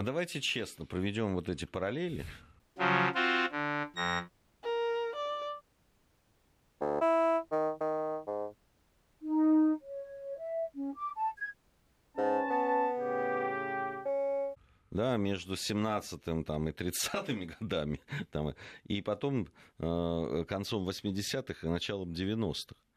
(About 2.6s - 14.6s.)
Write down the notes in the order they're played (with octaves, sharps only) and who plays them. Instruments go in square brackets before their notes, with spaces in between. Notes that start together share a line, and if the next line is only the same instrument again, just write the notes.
[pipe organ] C#3 F3 F#3
C4 F4 F#4
D3
F2 A#6
[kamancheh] A#4
D5
[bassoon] D2
E4
D#3
D#3
G#2
[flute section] D#4
C#5
E5
C#4
D6
A5
G#6
[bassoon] G#2 [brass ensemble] C#4 B4 A5
[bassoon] B3
[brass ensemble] A2 C#3 G4
[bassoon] C#4